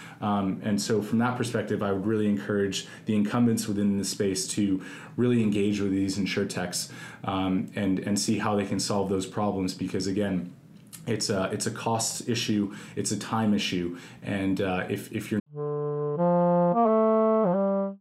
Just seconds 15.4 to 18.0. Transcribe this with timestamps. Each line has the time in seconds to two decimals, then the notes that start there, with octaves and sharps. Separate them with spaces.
15.49 D3
16.17 F3
16.74 A#3
16.86 A3
17.46 F3
17.54 G3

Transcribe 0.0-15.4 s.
Um, and so, from that perspective, I would really encourage the incumbents within the space to really engage with these insurtechs um, and and see how they can solve those problems. Because again, it's a it's a cost issue, it's a time issue, and uh, if, if you're